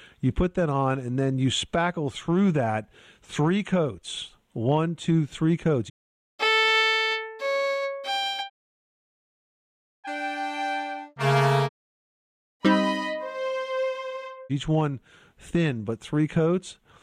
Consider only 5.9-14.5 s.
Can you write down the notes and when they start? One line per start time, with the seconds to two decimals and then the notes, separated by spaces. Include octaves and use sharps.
6.40 A4
7.40 C#5
8.05 G5
10.06 D4 G5
11.19 C#3 A3 A#3
12.65 G3 C4 D#4 D#5 B5
13.23 C5